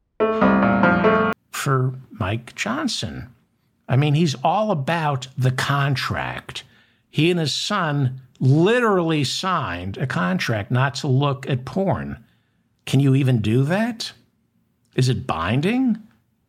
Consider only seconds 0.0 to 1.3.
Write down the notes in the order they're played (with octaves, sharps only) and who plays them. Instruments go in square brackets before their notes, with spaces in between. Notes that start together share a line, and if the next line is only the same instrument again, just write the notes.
[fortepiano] A3
C2
A#2
F3
A3